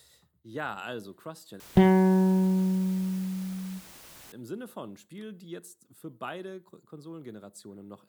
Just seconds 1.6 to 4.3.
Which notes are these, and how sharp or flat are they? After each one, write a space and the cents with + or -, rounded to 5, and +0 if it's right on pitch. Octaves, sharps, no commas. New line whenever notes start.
F#3 +25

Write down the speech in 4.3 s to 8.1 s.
im Sinne von Spiele, die jetzt für beide Konsolengenerationen noch